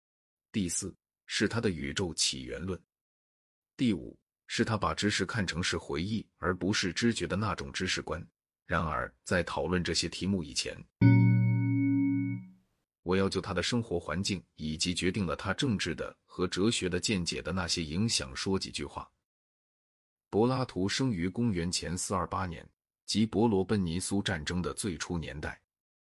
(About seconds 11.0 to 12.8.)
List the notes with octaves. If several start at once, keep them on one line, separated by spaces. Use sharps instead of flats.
A#2 F#3 C#4 C#7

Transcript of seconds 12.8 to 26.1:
我要就他的生活环境以及决定了他政治的和哲学的见解的那些影响说几句话。柏拉图生于公元前四二八年，即伯罗奔尼苏战争的最初年代。